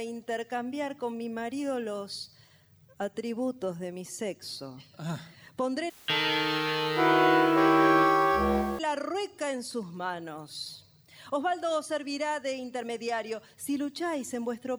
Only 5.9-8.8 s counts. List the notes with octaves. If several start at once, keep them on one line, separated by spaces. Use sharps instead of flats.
D#3 A4
E4 F#4 B4
G4 C#5
C#2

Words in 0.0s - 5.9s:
intercambiar con mi marido los atributos de mi sexo. Ah, Pondré